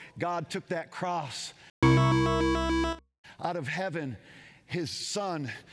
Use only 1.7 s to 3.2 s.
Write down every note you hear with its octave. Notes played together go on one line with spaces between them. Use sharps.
C2 E4 A#4 C#6